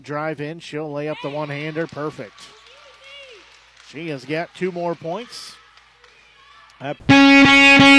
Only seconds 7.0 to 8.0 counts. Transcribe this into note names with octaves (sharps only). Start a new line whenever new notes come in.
C#4
C#4
C#4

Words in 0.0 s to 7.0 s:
drive in. She'll lay up the one hander. Perfect. She has got two more points. That